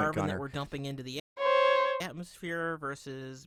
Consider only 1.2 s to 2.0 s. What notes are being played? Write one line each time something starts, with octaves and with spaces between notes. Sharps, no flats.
C5 C#5